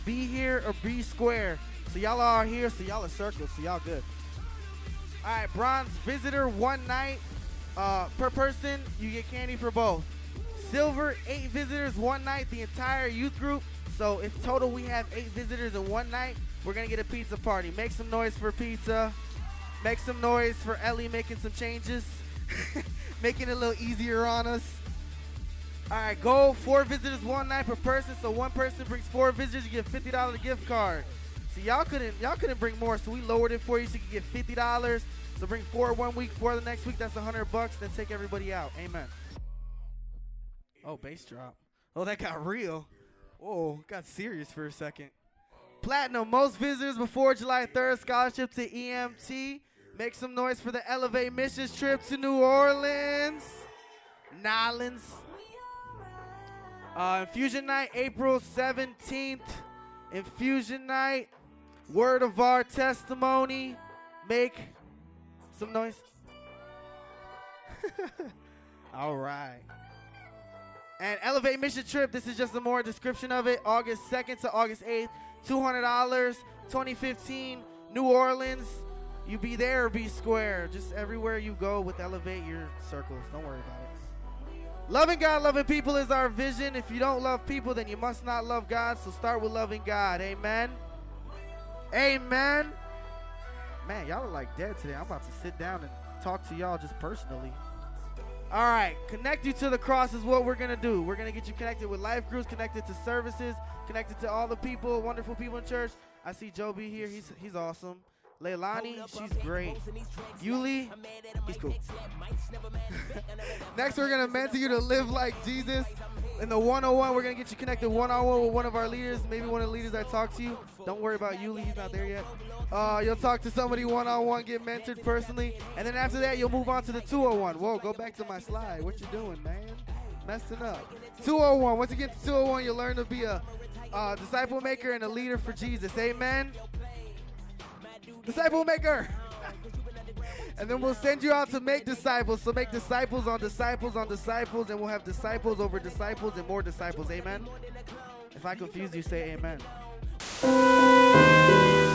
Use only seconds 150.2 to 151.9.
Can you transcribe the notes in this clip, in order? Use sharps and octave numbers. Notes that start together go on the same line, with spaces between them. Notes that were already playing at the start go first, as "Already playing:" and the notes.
C4 B4
C4
D#2 C5
G3 B4